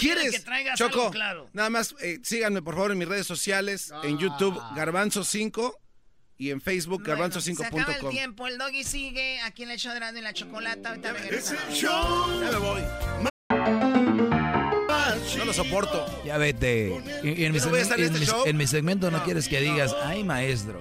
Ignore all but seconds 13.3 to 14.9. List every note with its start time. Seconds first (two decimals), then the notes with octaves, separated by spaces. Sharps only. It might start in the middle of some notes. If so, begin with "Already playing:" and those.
13.50 B1
13.65 A3
13.81 C4
13.95 B3
14.07 A2
14.18 A#3
14.32 D#2
14.54 C#2
14.72 G#4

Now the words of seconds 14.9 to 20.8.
No lo soporto. Ya vete. Y, y en, mi voy a segmento, estar en en este mi- show. en mi segmento no quieres que digas, ay maestro.